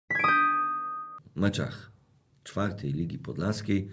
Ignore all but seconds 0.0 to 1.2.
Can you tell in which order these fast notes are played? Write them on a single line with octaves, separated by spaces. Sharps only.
B6 G#6 D7 D#6 G6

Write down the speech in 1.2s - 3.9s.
meczach czwartej Ligi Podlaskiej.